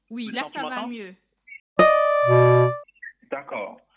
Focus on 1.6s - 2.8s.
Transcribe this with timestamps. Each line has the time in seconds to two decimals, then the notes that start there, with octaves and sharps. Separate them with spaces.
1.79 D5 D#5
2.25 B2